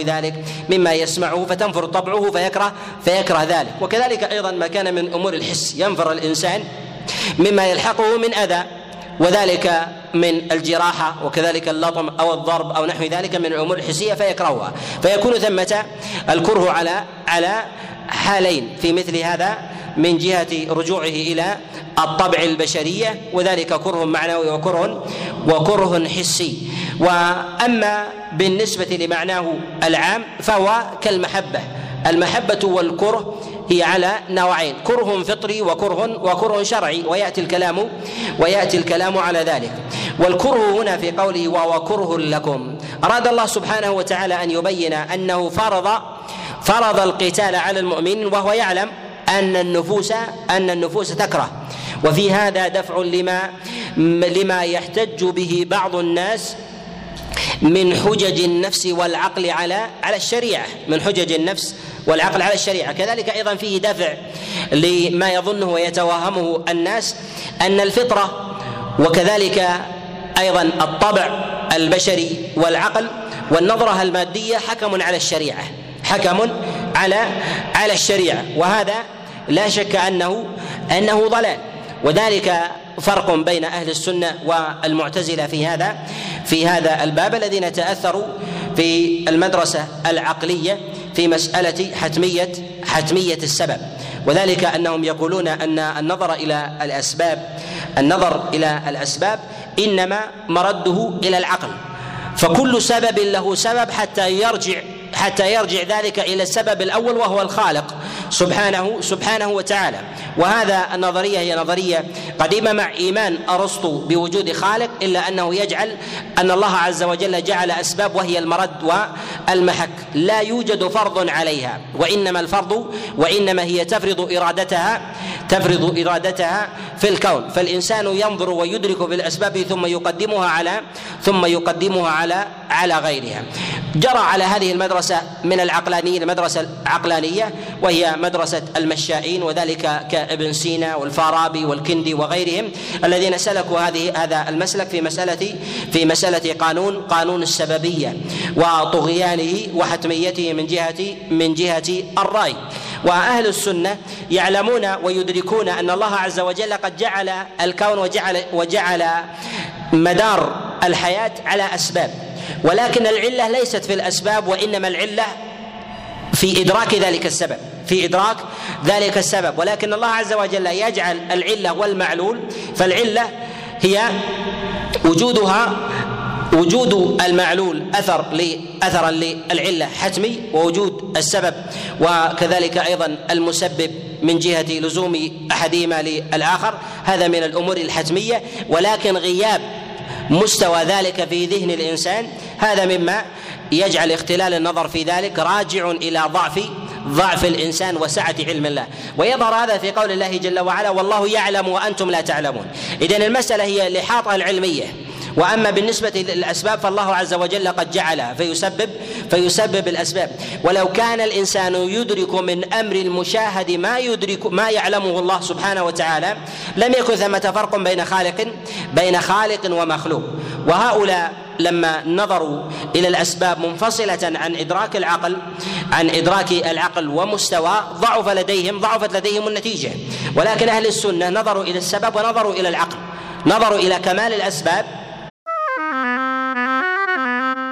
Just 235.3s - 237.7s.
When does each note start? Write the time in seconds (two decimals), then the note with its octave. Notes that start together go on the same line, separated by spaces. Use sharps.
235.47 E5
235.57 D#5
235.68 C5
235.78 D#4
235.92 C4
236.04 B3
236.17 C4
236.55 B3
236.67 C4
236.81 F#4
236.97 G4
237.07 F#4
237.16 C4
237.25 B3
237.40 C4
237.55 C4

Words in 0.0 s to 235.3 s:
ذلك مما يسمعه فتنفر طبعه فيكره فيكره ذلك. وكذلك أيضا ما كان من أمور الحس. ينفر الإنسان مما يلحقه من أذى. وذلك من الجراحة وكذلك اللطم أو الضرب أو نحو ذلك من الأمور الحسية فيكرهها. فيكون ثمة الكره على على حالين في مثل هذا من جهة رجوعه إلى الطبع البشرية وذلك كره معنوي وكره وكره حسي. وأما بالنسبة لمعناه العام فهو كالمحبة. المحبة والكره هي على نوعين كره فطري وكره وكره شرعي ويأتي الكلام ويأتي الكلام على ذلك. والكره هنا في قوله وهو كره لكم. أراد الله سبحانه وتعالى أن يبين أنه فرض فرض القتال على المؤمنين وهو يعلم أن النفوس أن النفوس تكره. وفي هذا دفع لما لما يحتج به بعض الناس من حجج النفس والعقل على على الشريعة. من حجج النفس والعقل على الشريعة. كذلك أيضا فيه دفع لما يظنه ويتوهمه الناس أن الفطرة وكذلك أيضا الطبع البشري والعقل والنظرة المادية حكم على الشريعة. حكم على على الشريعة. وهذا لا شك انه أنه ضلال. وذلك فرق بين أهل السنة والمعتزلة في هذا في هذا الباب الذين تأثروا في المدرسة العقلية في مسألة حتمية حتمية السبب. وذلك أنهم يقولون أن النظر إلى الأسباب النظر إلى الأسباب إنما مرده إلى العقل. فكل سبب له سبب حتى يرجع حتى يرجع ذلك إلى السبب الأول وهو الخالق. سبحانه سبحانه وتعالى. وهذا النظرية هي نظرية قديمة مع إيمان أرسطو بوجود خالق إلا أنه يجعل أن الله عز وجل جعل أسباب وهي المرد والمحك لا يوجد فرض عليها وإنما الفرض وإنما هي تفرض ارادتها تفرض إرادتها في الكون. فالإنسان ينظر ويدرك بالاسباب ثم يقدمها على ثم يقدمها على على غيرها. جرى على هذه المدرسة من العقلانيين المدرسة العقلانية وهي مدرسة المشائين وذلك كابن سينا والفارابي والكندي وغيرهم الذين سلكوا هذه هذا المسلك في مسألة في مسألة قانون قانون السببية وطغيانه وحتميته من جهة من جهة الرأي. وأهل السنة يعلمون ويدركون أن الله عز وجل قد جعل الكون وجعل وجعل مدار الحياة على أسباب. ولكن العلة ليست في الأسباب وإنما العلة في إدراك ذلك السبب. في إدراك ذلك السبب. ولكن الله عز وجل يجعل العلة والمعلول فالعلة هي وجودها وجود المعلول أثر أثرا للعلة حتمي ووجود السبب وكذلك أيضا المسبب من جهة لزوم أحدهما للآخر. هذا من الأمور الحتمية. ولكن غياب مستوى ذلك في ذهن الإنسان هذا مما يجعل اختلال النظر في ذلك راجع إلى ضعف ضعف الإنسان وسعة علم الله. ويظهر هذا في قول الله جل وعلا والله يعلم وأنتم لا تعلمون. اذا المسألة هي الاحاطه العلمية. وأما بالنسبة للأسباب فالله عز وجل قد جعلها فيسبب فيسبب الأسباب. ولو كان الإنسان يدرك من أمر المشاهد ما يدرك ما يعلمه الله سبحانه وتعالى لم يكن ثمة فرق بين خالق بين خالق ومخلوق. وهؤلاء لما نظروا إلى الأسباب منفصلة عن إدراك العقل عن إدراك العقل ومستوى ضعف لديهم ضعفت لديهم النتيجة. ولكن أهل السنة نظروا إلى السبب ونظروا إلى العقل. نظروا إلى كمال الأسباب